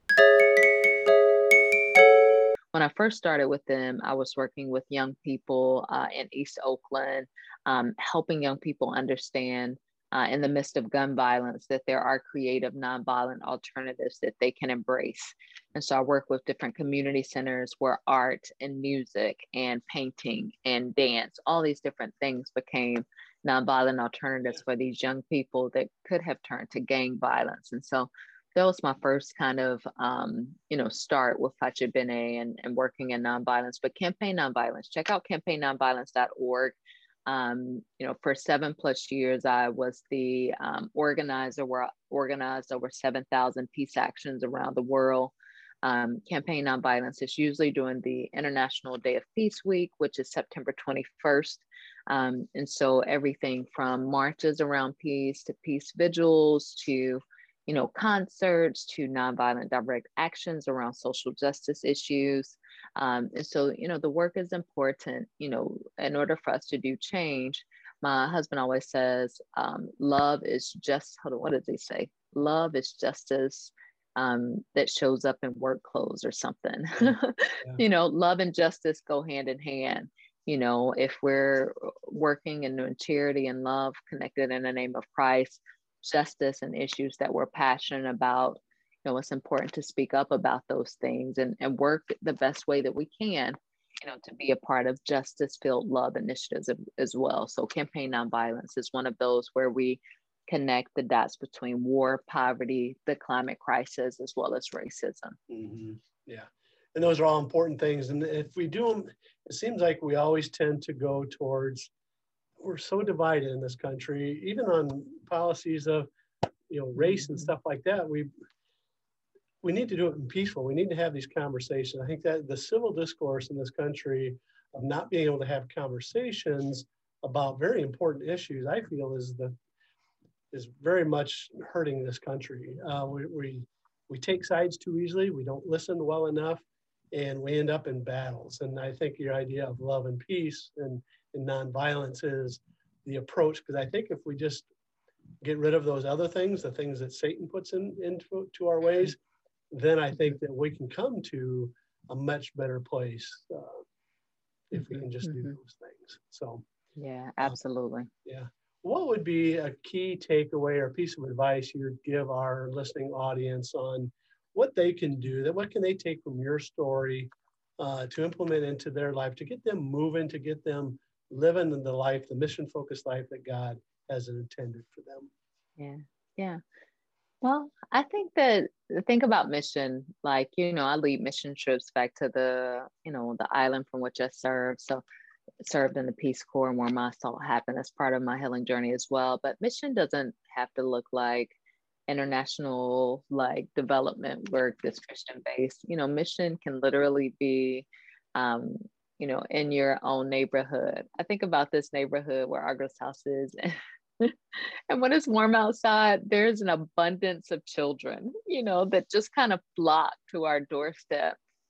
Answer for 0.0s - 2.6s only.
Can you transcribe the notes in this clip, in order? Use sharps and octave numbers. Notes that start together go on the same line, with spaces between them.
G#6
G#4 C#5 E5 A6
C#7
B6
C#7
C#7
G#4 C#5 E5
C#7
D7
A4 C#5 F#5 C#7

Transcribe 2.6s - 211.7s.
When I first started with them, I was working with young people uh, in East Oakland, um, helping young people understand uh, in the midst of gun violence that there are creative nonviolent alternatives that they can embrace. And so I work with different community centers where art and music and painting and dance, all these different things became nonviolent alternatives for these young people that could have turned to gang violence. And so that was my first kind of, um, you know, start with Pace Bene and, and working in nonviolence. But Campaign Nonviolence, check out campaignonviolence.org. Um, you know, for seven plus years, I was the um, organizer where I organized over 7,000 peace actions around the world. Um, Campaign Nonviolence is usually during the International Day of Peace Week, which is September 21st. Um, and so everything from marches around peace to peace vigils to you know concerts to nonviolent direct actions around social justice issues. Um, and so you know the work is important you know in order for us to do change my husband always says um, love is just hold on what does he say? Love is justice um, that shows up in work clothes or something. Yeah. you know love and justice go hand in hand. You know, if we're working in charity and love connected in the name of Christ, justice and issues that we're passionate about, you know, it's important to speak up about those things and, and work the best way that we can, you know, to be a part of justice filled love initiatives as well. So, Campaign Nonviolence is one of those where we connect the dots between war, poverty, the climate crisis, as well as racism. Mm-hmm. Yeah and those are all important things. And if we do them, it seems like we always tend to go towards we're so divided in this country, even on policies of you know race and stuff like that. We we need to do it in peaceful. We need to have these conversations. I think that the civil discourse in this country of not being able to have conversations about very important issues, I feel is the is very much hurting this country. Uh, we, we we take sides too easily. We don't listen well enough and we end up in battles. And I think your idea of love and peace and, and nonviolence is the approach, because I think if we just get rid of those other things, the things that Satan puts in into to our ways, then I think that we can come to a much better place uh, if we can just mm-hmm. do those things. So, yeah, absolutely. Um, yeah. What would be a key takeaway or piece of advice you'd give our listening audience on what they can do, that what can they take from your story uh, to implement into their life, to get them moving, to get them living the life, the mission focused life that God has intended for them. Yeah, yeah. Well, I think that think about mission, like, you know, I lead mission trips back to the, you know, the island from which I served. So served in the Peace Corps and where my assault happened as part of my healing journey as well. But mission doesn't have to look like international like development work that's Christian based. You know, mission can literally be, um, you know, in your own neighborhood. I think about this neighborhood where Argrow's House is. and when it's warm outside, there's an abundance of children, you know, that just kind of flock to our doorstep,